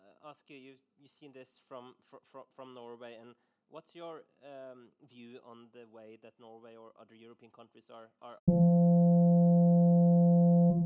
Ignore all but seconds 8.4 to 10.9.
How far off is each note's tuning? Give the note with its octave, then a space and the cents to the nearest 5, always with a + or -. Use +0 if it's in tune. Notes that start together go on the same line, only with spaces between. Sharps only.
F3 -25